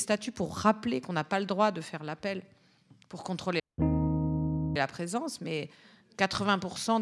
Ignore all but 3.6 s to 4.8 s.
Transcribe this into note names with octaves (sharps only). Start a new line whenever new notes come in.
D#2 D#3 C4 D#4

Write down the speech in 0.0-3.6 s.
statuts pour rappeler qu'on n'a pas le droit de faire l'appel pour contrôler